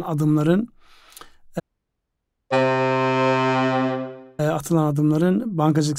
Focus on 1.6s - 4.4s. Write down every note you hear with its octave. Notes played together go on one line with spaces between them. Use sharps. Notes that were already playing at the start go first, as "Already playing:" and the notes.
C3 C5